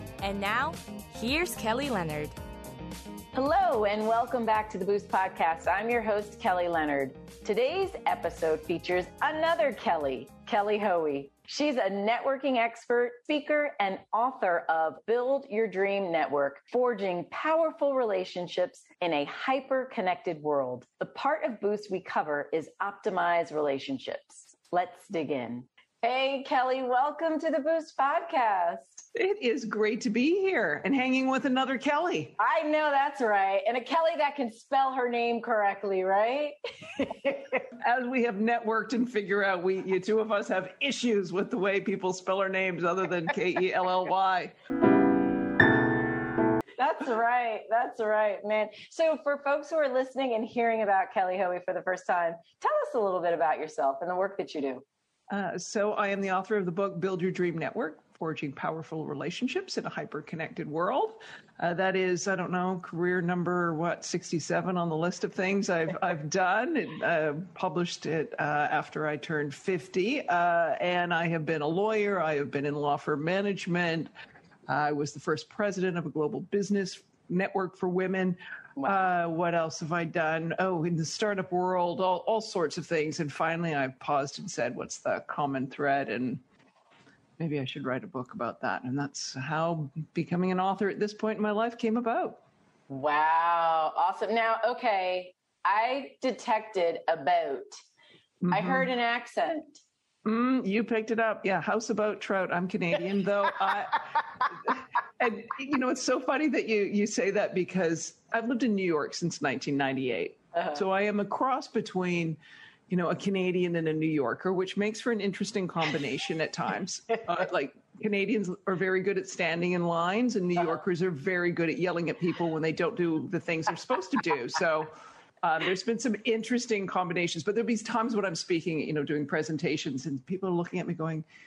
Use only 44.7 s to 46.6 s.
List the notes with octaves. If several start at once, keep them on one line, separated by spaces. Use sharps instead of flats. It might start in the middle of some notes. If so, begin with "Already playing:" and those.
Already playing: C#3 B3 E4
C#3 G3 B3 E4
C#2 B2 A3 E4 A6
B2 A3 E4